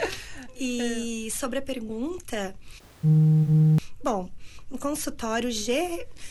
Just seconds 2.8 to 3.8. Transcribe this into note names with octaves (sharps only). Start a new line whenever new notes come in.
D#3
D#3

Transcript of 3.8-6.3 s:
bom, no consultório, ge